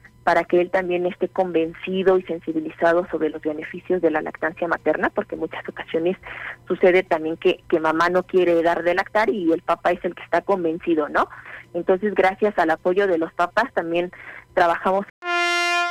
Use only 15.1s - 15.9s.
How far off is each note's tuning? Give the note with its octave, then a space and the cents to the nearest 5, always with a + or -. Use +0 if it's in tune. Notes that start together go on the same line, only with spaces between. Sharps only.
F4 -5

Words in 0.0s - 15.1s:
para que él también esté convencido y sensibilizado sobre los beneficios de la lactancia materna, porque muchas ocasiones sucede también que, que mamá no quiere dar de lactar y el papá es el que está convencido, ¿no? Entonces, gracias al apoyo de los papás, también trabajamos